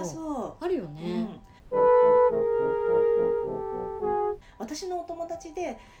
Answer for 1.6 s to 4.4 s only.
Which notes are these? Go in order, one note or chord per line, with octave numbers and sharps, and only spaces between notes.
F#2 D#3 G3 A4 B4
G#2 E3 A3
C3 E3 A3 C4 G#4 A#4
F2 C3 D#3
G#2 F3 G#3
G#2 F3 A3 C4
C3 E3 G#3 B3 G4 A4
B2 F#3 B3
G#2 D#3 G#3 C4 F#4 G#4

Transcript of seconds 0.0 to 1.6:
そうあるようね、ん、